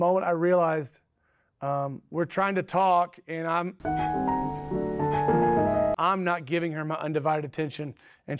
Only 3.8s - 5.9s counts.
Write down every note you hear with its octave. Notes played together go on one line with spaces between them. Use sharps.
D#3 F#5
G#5
G3 C4
A#5
D3
F#3 A3 D4
D3 A5
G#5
F3 A#3 G#5
G#5
G#2 D#5
E5
D#5